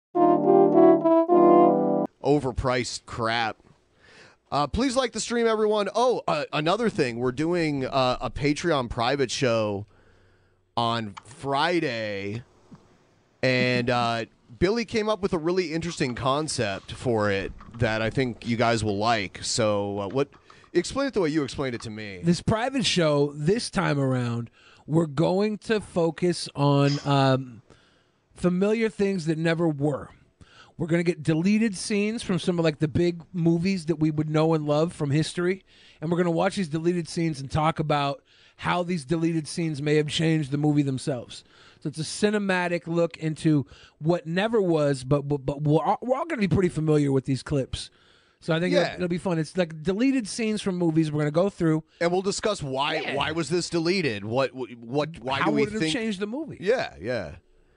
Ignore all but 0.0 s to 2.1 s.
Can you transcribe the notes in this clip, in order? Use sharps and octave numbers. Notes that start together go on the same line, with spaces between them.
D#3 G3 A#3 D4 D#4 F4
F4 G4
E4 F#4
E4
E3 G3 B3 D4 D#4 F4